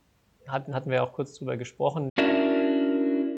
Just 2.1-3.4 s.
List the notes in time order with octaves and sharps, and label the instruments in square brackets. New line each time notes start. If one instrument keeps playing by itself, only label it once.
[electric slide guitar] C#4 D4 E4 F#4 A#4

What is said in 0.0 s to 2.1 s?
hatten, hatten wir auch kurz drüber gesprochen,